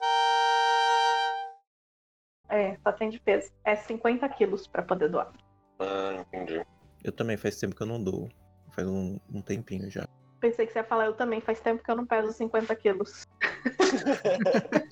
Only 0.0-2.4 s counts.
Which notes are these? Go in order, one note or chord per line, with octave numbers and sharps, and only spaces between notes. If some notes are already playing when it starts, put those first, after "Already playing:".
A#4 G5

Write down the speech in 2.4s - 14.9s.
É, só tem de peso. É 50 quilos pra poder doar. Ah, entendi. Eu também faz tempo que eu não dou. Faz um, um tempinho já. Pensei que você ia falar, eu também faz tempo que eu não peso 50 quilos.